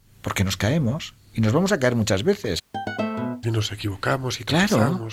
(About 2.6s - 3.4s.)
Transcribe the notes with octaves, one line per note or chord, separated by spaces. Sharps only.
G5
F#5
A3 C5 E5
B2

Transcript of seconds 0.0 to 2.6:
Porque nos caemos y nos vamos a caer muchas veces.